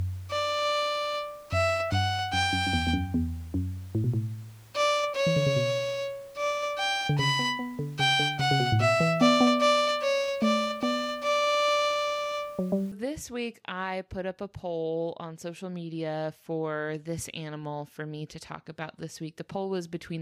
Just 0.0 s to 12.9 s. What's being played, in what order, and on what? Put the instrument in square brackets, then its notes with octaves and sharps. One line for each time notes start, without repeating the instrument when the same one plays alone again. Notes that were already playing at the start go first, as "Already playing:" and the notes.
Already playing: [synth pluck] F#2
[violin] D5
[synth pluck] F#2 [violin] E5
[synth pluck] G2 [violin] F#5
[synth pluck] F#2 [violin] G5
[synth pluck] F#2
F#2
E2
E2
F#2
E2
F#2
A2
B2
A2
[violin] D5
C#5
[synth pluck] E3
D3
C#3
B2
[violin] D5
G5
[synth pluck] D3
[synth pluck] C#3 [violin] B5
[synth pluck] B3
B3
D3
[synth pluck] C#3 [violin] G5
[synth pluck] D3
[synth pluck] C#3 [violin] F#5
[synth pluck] C#3
B2
A2
[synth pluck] B2 [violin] E5
[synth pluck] E3
[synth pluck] B3 [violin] D5
[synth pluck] B3
[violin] D5
C#5
[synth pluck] A3 [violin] D5
[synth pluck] B3 [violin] D5
[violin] D5
[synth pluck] F#3
G3